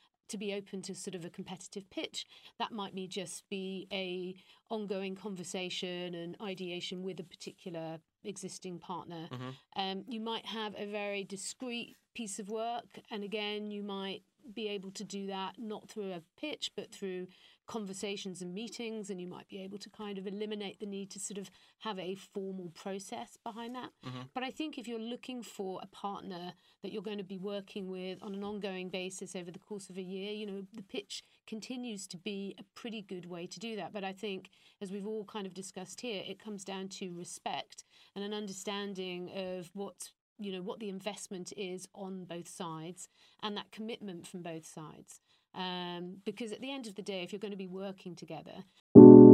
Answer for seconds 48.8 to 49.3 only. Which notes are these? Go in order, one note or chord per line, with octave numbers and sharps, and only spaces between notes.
B2 G#3 D4 F#4